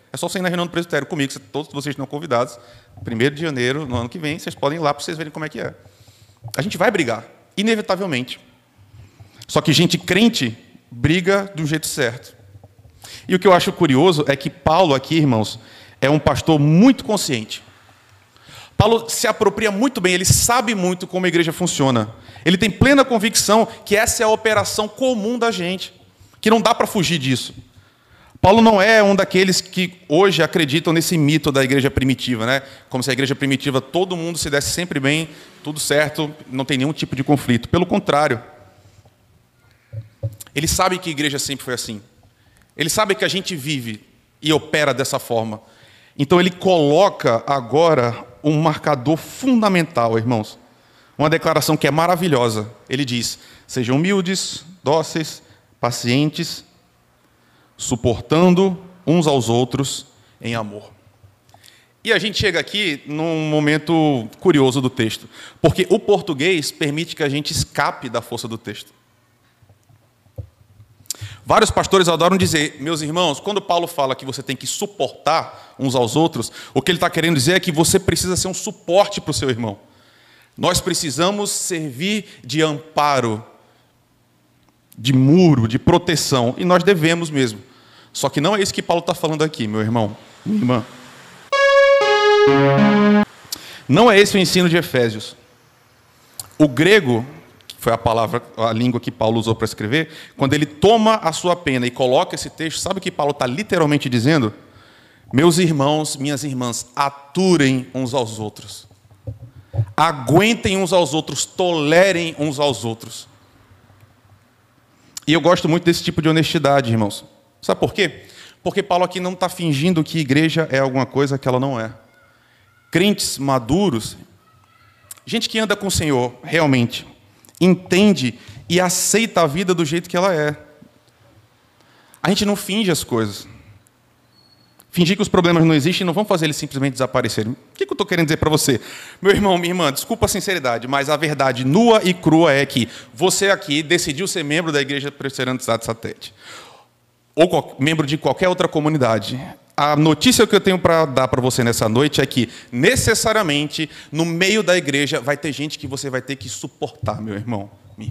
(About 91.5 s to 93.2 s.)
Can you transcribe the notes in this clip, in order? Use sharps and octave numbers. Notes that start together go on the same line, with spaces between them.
C#5
G#4
C#3
G#3